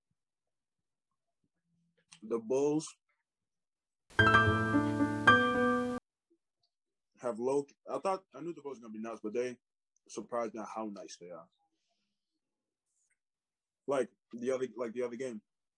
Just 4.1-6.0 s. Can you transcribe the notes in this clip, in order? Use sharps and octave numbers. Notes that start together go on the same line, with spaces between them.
A2 G6
E6
D6 G6
A2
D4
D4
B3 D6 G6
B3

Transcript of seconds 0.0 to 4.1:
the Bulls